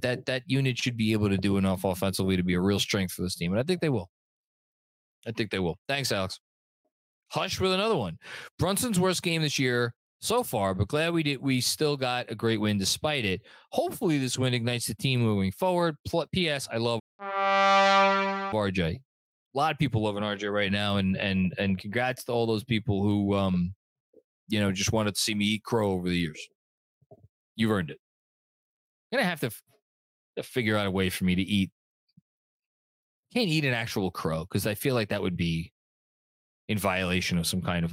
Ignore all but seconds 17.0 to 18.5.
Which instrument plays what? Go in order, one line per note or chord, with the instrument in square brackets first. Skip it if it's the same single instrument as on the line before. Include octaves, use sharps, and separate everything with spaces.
[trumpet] G3